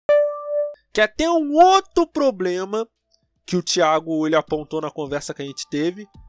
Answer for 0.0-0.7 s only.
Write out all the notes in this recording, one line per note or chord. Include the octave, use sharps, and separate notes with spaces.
D5